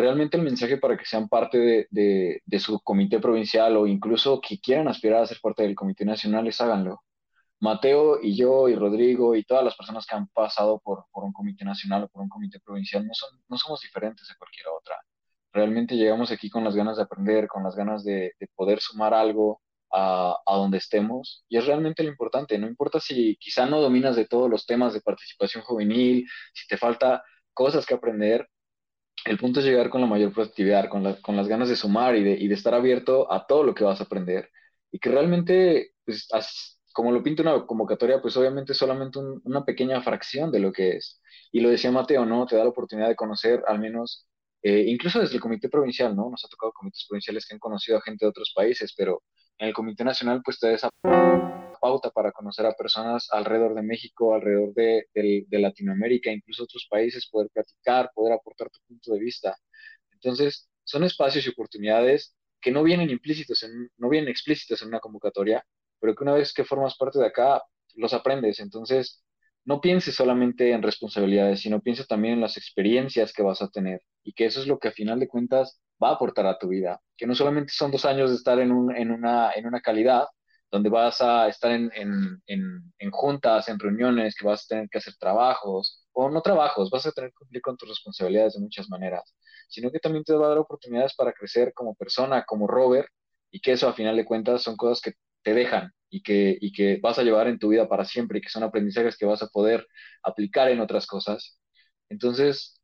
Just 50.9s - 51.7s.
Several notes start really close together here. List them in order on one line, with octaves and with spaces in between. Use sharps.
F#3 C4 F3 F#4